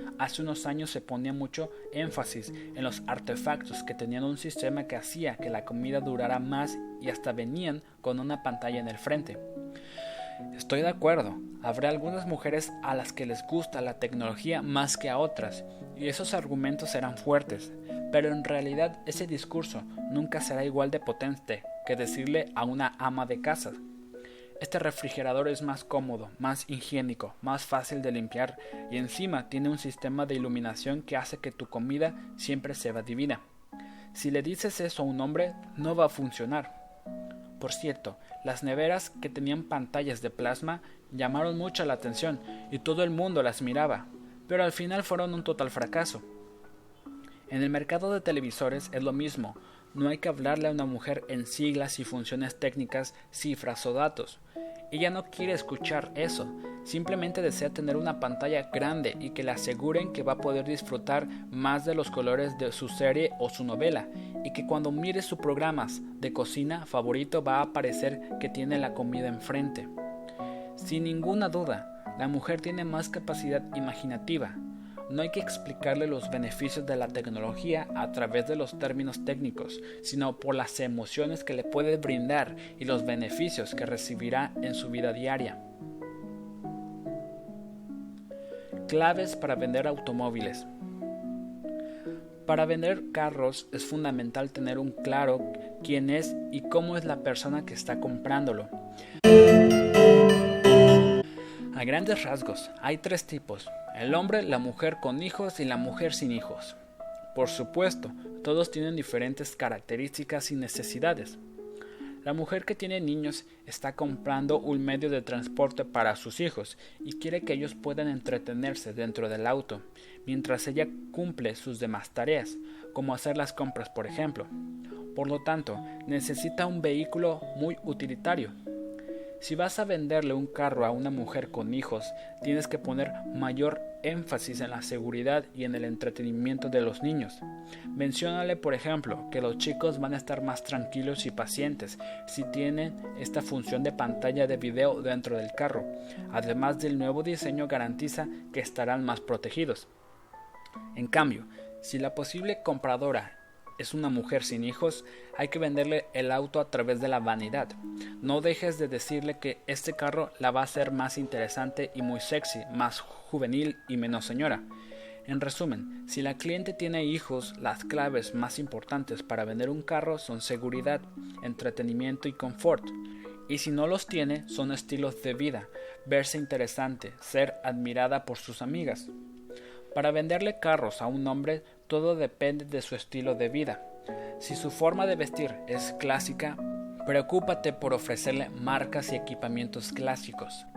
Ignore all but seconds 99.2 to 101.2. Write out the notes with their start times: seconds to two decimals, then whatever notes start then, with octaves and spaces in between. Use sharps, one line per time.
99.24 A2 F3 A3 D5
99.48 E5
99.71 F5
99.94 D3 G3 E5
100.29 D5
100.64 C3 G3 E4
100.88 D4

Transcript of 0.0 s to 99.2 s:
hace unos años se ponía mucho énfasis en los artefactos que tenían un sistema que hacía que la comida durara más y hasta venían con una pantalla en el frente. Estoy de acuerdo, habrá algunas mujeres a las que les gusta la tecnología más que a otras, y esos argumentos serán fuertes, pero en realidad ese discurso nunca será igual de potente que decirle a una ama de casa este refrigerador es más cómodo, más higiénico, más fácil de limpiar y encima tiene un sistema de iluminación que hace que tu comida siempre sea divina. Si le dices eso a un hombre, no va a funcionar. Por cierto, las neveras que tenían pantallas de plasma llamaron mucho la atención y todo el mundo las miraba, pero al final fueron un total fracaso. En el mercado de televisores es lo mismo, no hay que hablarle a una mujer en siglas y funciones técnicas, cifras o datos. Ella no quiere escuchar eso, simplemente desea tener una pantalla grande y que le aseguren que va a poder disfrutar más de los colores de su serie o su novela, y que cuando mire su programa de cocina favorito va a aparecer que tiene la comida enfrente. Sin ninguna duda, la mujer tiene más capacidad imaginativa. No hay que explicarle los beneficios de la tecnología a través de los términos técnicos, sino por las emociones que le puede brindar y los beneficios que recibirá en su vida diaria. Claves para vender automóviles. Para vender carros es fundamental tener un claro quién es y cómo es la persona que está comprándolo.